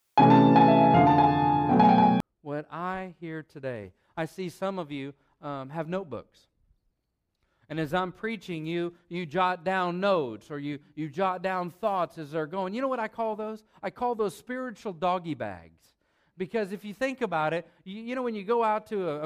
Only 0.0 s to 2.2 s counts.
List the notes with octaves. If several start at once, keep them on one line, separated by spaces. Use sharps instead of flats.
C3 E3 A3 C#4 G#5
A5
G#5
E5
E5
F2 D3 F3 F5
A5
G#5
B2 F#3 A3 G5
G#5
G5
G#5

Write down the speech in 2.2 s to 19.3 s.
what I hear today. I see some of you um, have notebooks. And as I'm preaching, you, you jot down notes or you, you jot down thoughts as they're going. You know what I call those? I call those spiritual doggy bags. Because if you think about it, you, you know, when you go out to a,